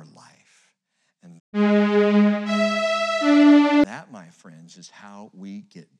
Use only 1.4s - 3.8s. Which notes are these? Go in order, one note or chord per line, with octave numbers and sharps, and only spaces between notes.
G#3
E5
D4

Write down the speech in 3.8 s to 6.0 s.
that, my friends, is how we get